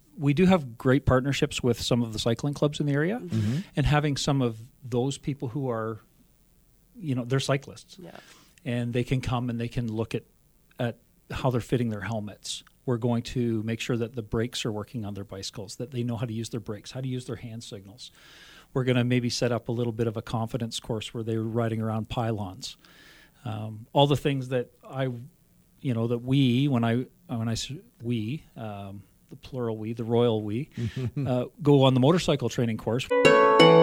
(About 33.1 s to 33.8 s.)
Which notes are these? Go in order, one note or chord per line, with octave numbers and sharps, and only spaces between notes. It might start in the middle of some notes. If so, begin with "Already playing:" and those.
Already playing: C#4 B4
A3 C#5
E3 F#5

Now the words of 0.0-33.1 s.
we do have great partnerships with some of the cycling clubs in the area, Mm-hmm. and having some of those people who are, you know, they're cyclists, Yeah. and they can come and they can look at at how they're fitting their helmets. We're going to make sure that the brakes are working on their bicycles, that they know how to use their brakes, how to use their hand signals. We're going to maybe set up a little bit of a confidence course where they're riding around pylons. Um, all the things that I, you know, that we when I when I s- we um, the plural we the royal we uh, go on the motorcycle training course.